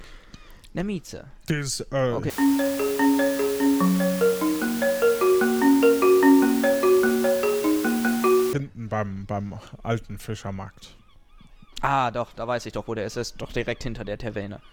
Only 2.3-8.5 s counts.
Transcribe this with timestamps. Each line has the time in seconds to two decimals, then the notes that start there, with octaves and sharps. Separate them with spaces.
2.38 C#4
2.59 C#5
2.79 G#4
2.99 C#4
3.19 C#5
3.39 G#4
3.60 C#4
3.80 F#3
4.00 C#5
4.21 A#4
4.41 D#4
4.62 A#3
4.82 C#5
5.02 A#4
5.21 F#4
5.41 A#3
5.62 C#4
5.83 A#4
6.02 F#4
6.23 C#4
6.42 A#3
6.64 C#5
6.83 F#4
7.03 A#3
7.24 C#5
7.43 G#4
7.64 D#4
7.85 A#3
8.05 A#3
8.24 F#4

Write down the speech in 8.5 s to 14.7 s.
hinten beim, beim alten Fischermarkt. Ah, doch, da weiß ich doch, wo der ist. Er ist doch direkt hinter der Taverne.